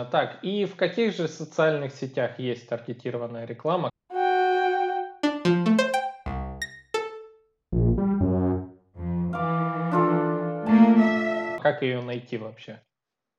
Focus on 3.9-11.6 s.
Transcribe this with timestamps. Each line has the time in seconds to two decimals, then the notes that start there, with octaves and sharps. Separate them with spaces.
4.13 F#4 G5
5.23 D4
5.45 F3
5.66 A3
5.79 C5
5.94 G5
6.26 C2
6.62 A#6
6.94 A4
7.72 A#1
7.98 G3
8.20 F#2
8.98 F2
9.33 E3 F5 D6
9.92 D4 F4 A4
10.66 A3 A#3 A5
11.02 E5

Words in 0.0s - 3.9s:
Так, и в каких же социальных сетях есть таргетированная реклама?